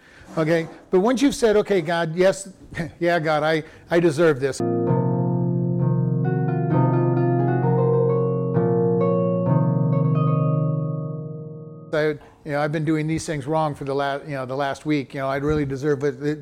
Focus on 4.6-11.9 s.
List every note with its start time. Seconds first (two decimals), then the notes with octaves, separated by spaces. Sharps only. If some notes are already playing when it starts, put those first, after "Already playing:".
Already playing: A#2 F3 A#3 C4 D#4 F4
4.87 C3 F3
5.79 C3 D#3
6.24 F#4
6.48 F4
6.70 C3 F3 D#4
6.93 F4
7.16 F4
7.39 G#4
7.48 F#4
7.62 C3 F3 A#4
7.78 C5
7.93 C5
8.09 C#5
8.54 A#2 F3
9.01 C#5
9.46 C3 D#3
9.92 C#5
10.04 C#5
10.15 D#5
10.27 C#5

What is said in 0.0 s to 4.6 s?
Okay, but once you've said, "Okay, God, yes, yeah, God, I I deserve this.